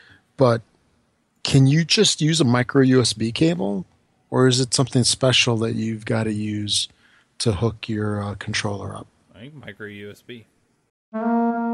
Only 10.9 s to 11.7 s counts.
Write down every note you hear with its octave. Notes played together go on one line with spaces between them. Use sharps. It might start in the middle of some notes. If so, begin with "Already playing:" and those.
A3
A#3
A#3